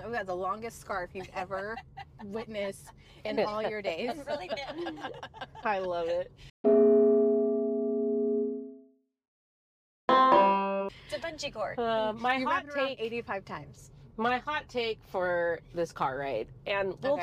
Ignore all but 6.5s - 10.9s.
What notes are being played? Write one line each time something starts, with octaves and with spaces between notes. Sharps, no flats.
A#3 C4 G#4 E5
C4
G3